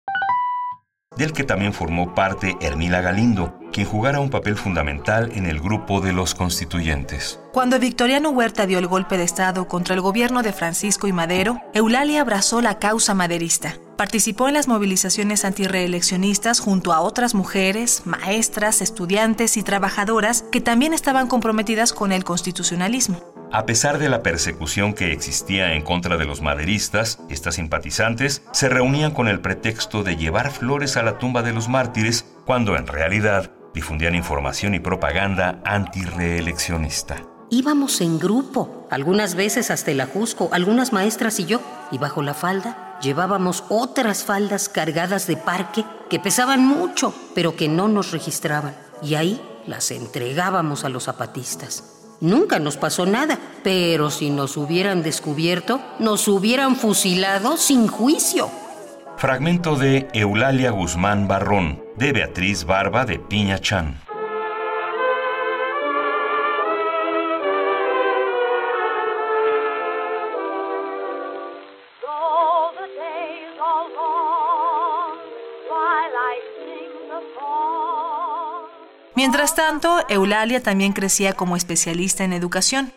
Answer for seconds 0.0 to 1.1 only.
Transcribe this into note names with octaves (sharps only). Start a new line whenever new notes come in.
G5
F#6
G5
B5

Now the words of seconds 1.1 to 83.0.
del que también formó parte Hermila Galindo, quien jugara un papel fundamental en el grupo de los constituyentes. Cuando Victoriano Huerta dio el golpe de Estado contra el gobierno de Francisco y Madero, Eulalia abrazó la causa maderista. Participó en las movilizaciones antireeleccionistas junto a otras mujeres, maestras, estudiantes y trabajadoras que también estaban comprometidas con el constitucionalismo. A pesar de la persecución que existía en contra de los maderistas, estas simpatizantes se reunían con el pretexto de llevar flores a la tumba de los mártires, cuando en realidad difundían información y propaganda antireeleccionista. Íbamos en grupo, algunas veces hasta el ajusco, algunas maestras y yo, y bajo la falda llevábamos otras faldas cargadas de parque que pesaban mucho, pero que no nos registraban, y ahí las entregábamos a los zapatistas. Nunca nos pasó nada, pero si nos hubieran descubierto, nos hubieran fusilado sin juicio. Fragmento de Eulalia Guzmán Barrón, de Beatriz Barba de Piña Chan. Mientras tanto, Eulalia también crecía como especialista en educación.